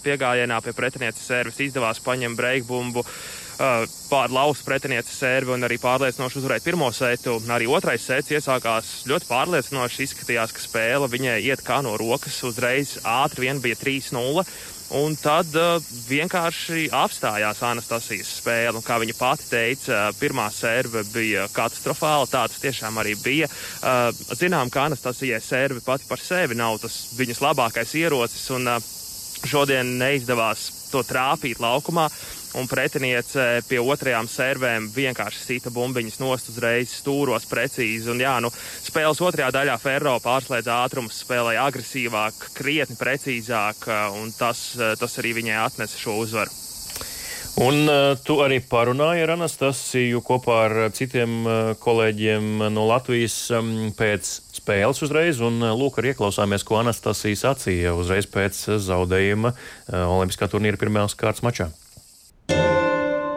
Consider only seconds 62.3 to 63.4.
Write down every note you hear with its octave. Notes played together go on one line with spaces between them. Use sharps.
D4 C5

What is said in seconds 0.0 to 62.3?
piegājienā pie pretinieces servis izdevās paņemt breakbumbu. Uh, pārlauzt pretinieces servi un arī pārliecinoši uzvarēt pirmo setu. Arī otrais sets iesākās ļoti pārliecinoši. Izskatījās, ka spēle viņai iet kā no rokas. Uzreiz ātri vien bija 3-0. Un tad uh, vienkārši apstājās Anastasijas spēle. Kā viņa pati teica, pirmā serve bija katastrofāla. Tā tas tiešām arī bija. Uh, zinām, ka Anastasijai serve pati par sevi nav tas viņas labākais ierocis. Un, uh, šodien neizdevās to trāpīt laukumā un pretiniece pie otrajām servēm vienkārši sita bumbiņas nost uzreiz stūros precīzi. Un, jā, nu, spēles otrajā daļā Ferro pārslēdz ātrumus, spēlēja agresīvāk, krietni precīzāk, un tas, tas arī viņai atnesa šo uzvaru. Un uh, tu arī parunāji ar Anastasiju kopā ar citiem uh, kolēģiem no Latvijas um, pēc spēles uzreiz, un uh, lūk, arī ieklausāmies, ko Anastasija sacīja uzreiz pēc zaudējuma Olimpiskā turnīra pirmās kārtas mačā